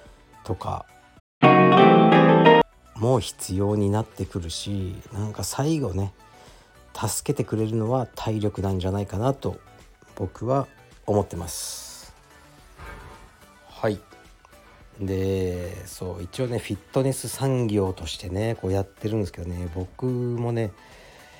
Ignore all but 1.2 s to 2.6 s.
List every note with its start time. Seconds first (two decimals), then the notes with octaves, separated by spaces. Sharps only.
1.43 C#3 F#3 A#3 D#4 F#4
1.72 F#4
1.77 E3 A3 C4 G4
2.12 E3 G3 C4 G#4
2.29 A4
2.45 A#3 D#4 A#4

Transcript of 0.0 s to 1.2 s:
とか